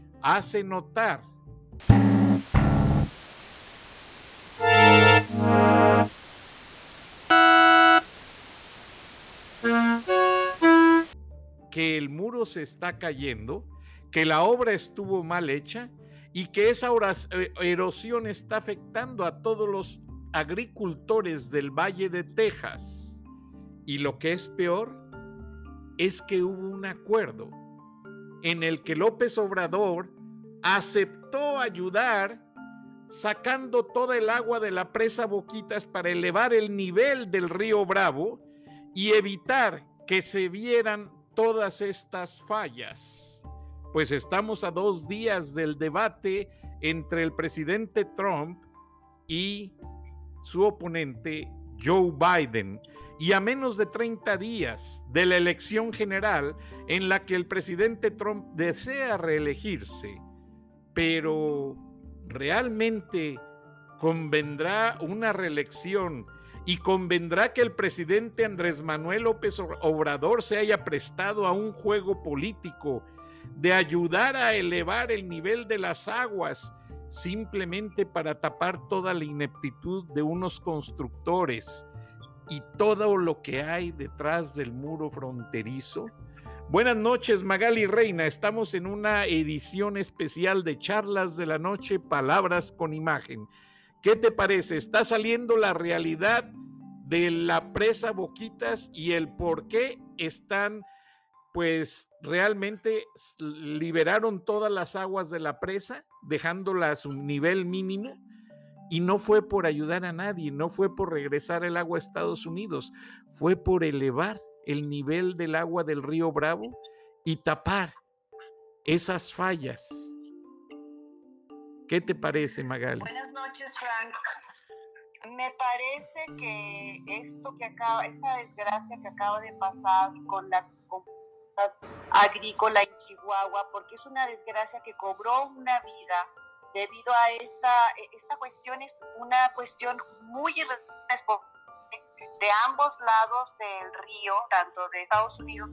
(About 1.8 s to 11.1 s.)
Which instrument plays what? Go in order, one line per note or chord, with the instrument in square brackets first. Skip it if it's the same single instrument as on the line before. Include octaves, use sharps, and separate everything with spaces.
[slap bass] A2 G3 G#3 C#4
D#1 C#2 G#2
[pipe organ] G#2 A4 A#4 F5 A5
G#2 G#3 A#3
[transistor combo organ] E4 F#5
[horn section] A#3
F#4 C#5
E4